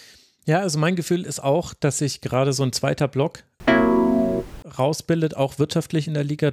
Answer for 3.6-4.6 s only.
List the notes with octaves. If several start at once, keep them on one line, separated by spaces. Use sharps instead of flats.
C3 F#3 A#3 E4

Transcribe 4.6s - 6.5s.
rausbildet, auch wirtschaftlich in der Liga.